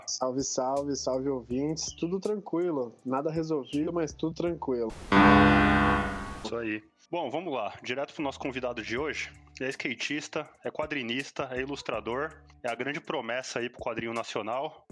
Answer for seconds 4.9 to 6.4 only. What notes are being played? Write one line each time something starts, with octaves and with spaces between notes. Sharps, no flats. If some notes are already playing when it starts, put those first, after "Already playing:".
C#2 G2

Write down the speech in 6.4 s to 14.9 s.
Isso aí. Bom, vamos lá. Direto pro nosso convidado de hoje. É skatista, é quadrinista, é ilustrador, é a grande promessa aí pro quadrinho nacional.